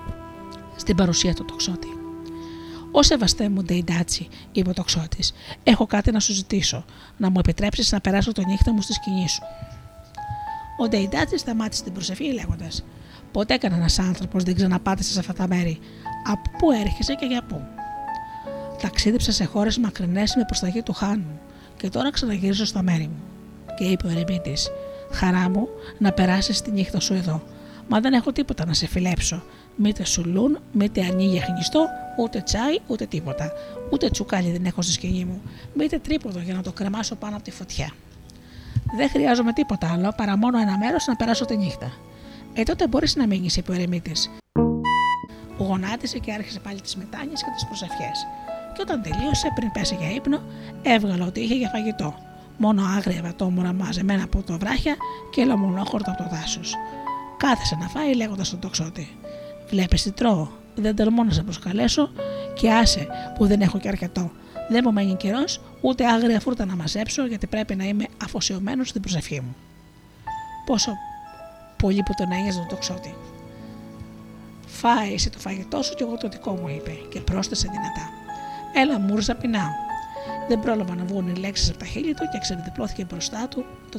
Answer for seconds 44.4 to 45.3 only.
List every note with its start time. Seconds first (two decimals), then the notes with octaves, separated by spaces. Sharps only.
44.56 D#2 A#3
44.85 B5